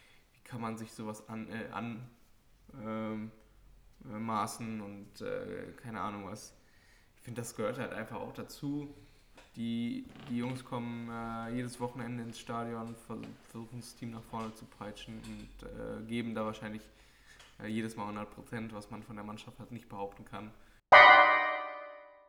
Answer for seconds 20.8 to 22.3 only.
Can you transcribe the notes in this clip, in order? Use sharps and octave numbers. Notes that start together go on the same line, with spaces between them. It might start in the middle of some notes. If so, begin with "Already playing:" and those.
D5 D#5 F#5 G5 B5 C6